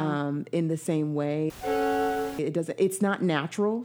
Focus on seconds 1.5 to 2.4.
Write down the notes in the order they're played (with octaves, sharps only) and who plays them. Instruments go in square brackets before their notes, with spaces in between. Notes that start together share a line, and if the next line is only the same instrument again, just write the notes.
[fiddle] C#4 [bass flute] A4 [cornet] F#5